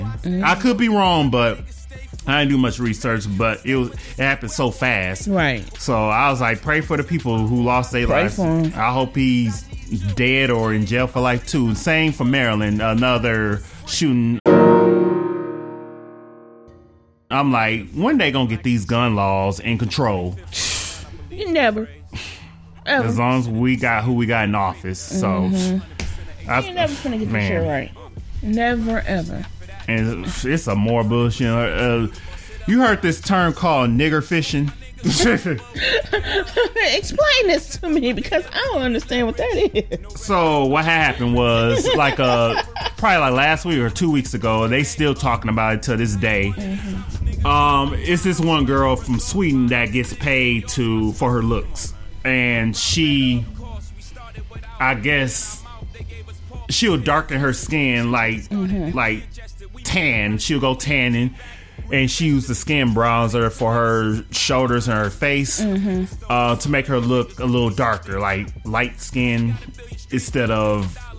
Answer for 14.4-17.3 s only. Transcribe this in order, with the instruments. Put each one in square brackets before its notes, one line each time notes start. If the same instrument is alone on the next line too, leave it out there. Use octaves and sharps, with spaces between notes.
[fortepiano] A#2 D#3 F#3 A#4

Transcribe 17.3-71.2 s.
I'm like, when they gonna get these gun laws in control? You never. Ever. As long as we got who we got in office. So. I, you never gonna get man. shit right. Never ever. and it's a more bullshit. Uh, you heard this term called nigger fishing? Explain this to me because I don't understand what that is. so what happened was like uh probably like last week or two weeks ago. They still talking about it to this day. Um, it's this one girl from Sweden that gets paid to for her looks, and she, I guess, she'll darken her skin like mm-hmm. like tan. She'll go tanning. And she used the skin bronzer for her shoulders and her face mm-hmm. uh, to make her look a little darker, like light skin instead of